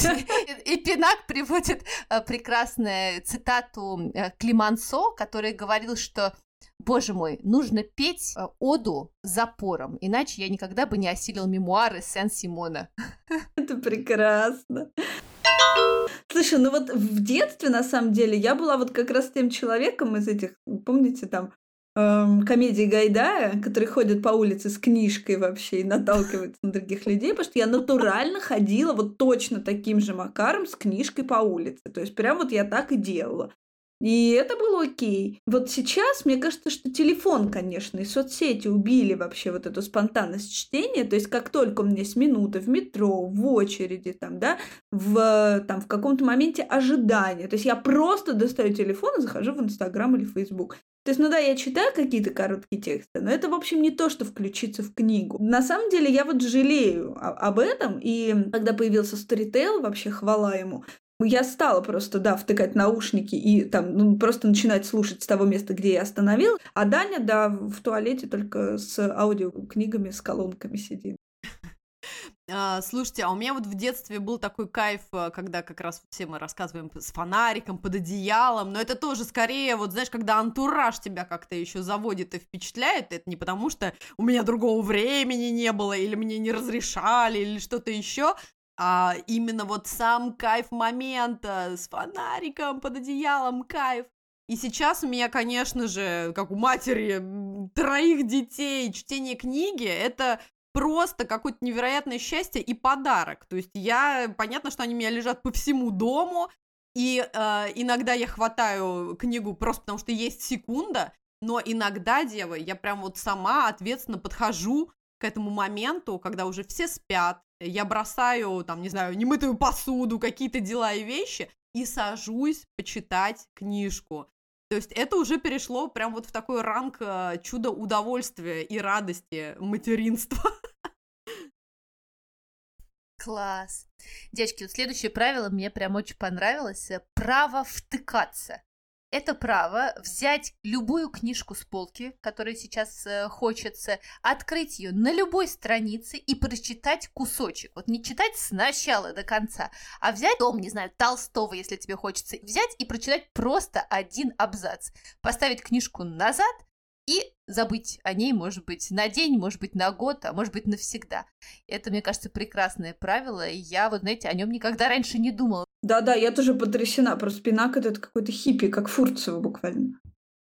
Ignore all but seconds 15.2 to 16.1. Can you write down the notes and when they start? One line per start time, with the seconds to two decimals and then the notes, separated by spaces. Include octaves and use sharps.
15.45 E5 A#5 C6 G6 E7 F7
15.59 C5 E5 B5 C6 D#6 F#6
15.76 G4 A#4 E6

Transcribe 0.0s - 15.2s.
И Пинак приводит э, прекрасную цитату э, Климансо, который говорил, что Боже мой, нужно петь э, оду запором, иначе я никогда бы не осилил мемуары Сен-Симона. Это прекрасно.